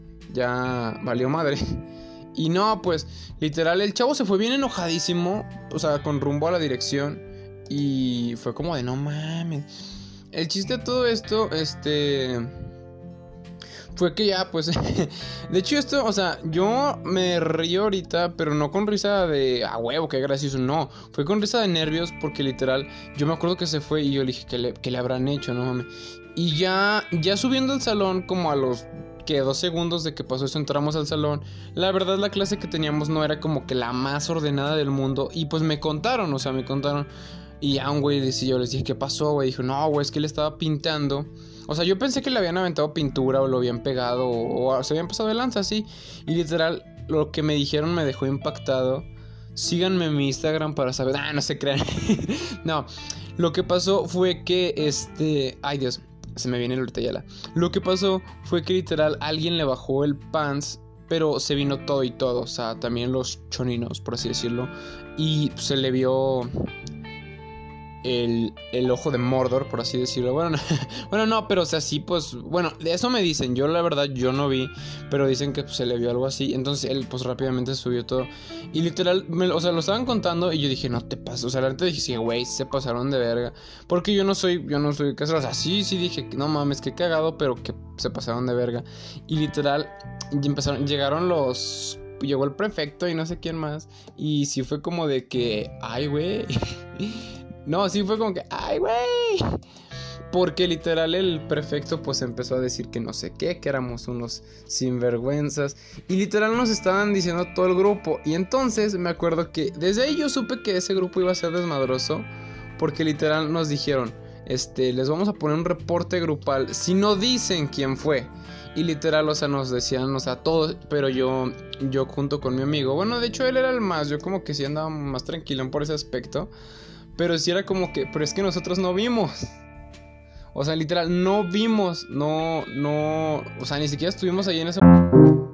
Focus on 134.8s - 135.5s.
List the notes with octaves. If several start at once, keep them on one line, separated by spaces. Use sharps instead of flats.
F2
C3 D#3